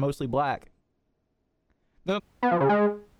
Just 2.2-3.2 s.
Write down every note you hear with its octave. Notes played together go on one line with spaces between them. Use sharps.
B3
F3
C#3
G#3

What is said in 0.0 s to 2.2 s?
mostly black. They're,